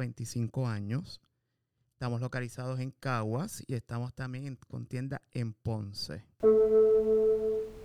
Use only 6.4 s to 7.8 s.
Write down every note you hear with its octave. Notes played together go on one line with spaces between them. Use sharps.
A3